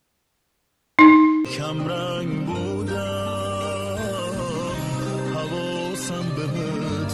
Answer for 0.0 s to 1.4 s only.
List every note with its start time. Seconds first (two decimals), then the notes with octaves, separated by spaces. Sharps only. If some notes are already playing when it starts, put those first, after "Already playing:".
0.99 D#4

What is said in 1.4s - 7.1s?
کم رنگ بودم. حواسم بهت